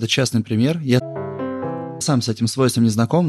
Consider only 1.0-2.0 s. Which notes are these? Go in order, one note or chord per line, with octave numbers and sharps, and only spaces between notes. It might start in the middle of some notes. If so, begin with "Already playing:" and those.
Already playing: C#3 E4
G2
C4
C#3 E3
C3
A#2
C3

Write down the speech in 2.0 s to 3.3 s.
сам с этим свойством не знаком,